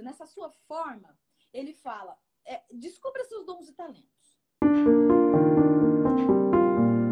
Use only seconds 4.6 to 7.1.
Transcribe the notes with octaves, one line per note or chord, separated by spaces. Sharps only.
D4
A#3
F4
D#3
D4
A#3
C4
G3
F4
A#2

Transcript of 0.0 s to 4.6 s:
Nessa sua forma, ele fala: é, descubra seus dons e talentos.